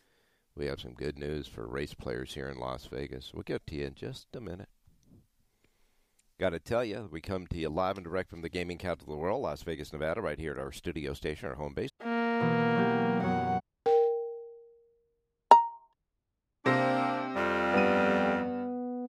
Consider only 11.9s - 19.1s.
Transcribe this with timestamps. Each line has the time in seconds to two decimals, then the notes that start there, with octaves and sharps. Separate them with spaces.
12.03 A#3
12.40 B2 E3 B3
12.75 F#3 B3 G4
13.23 F#2 F#3 B3 F#5
13.86 A#4 G5
15.51 A#5
16.66 C3 A#3 C4 D4 C5 A#6
17.35 F2 G3
17.74 G2 B3 D#7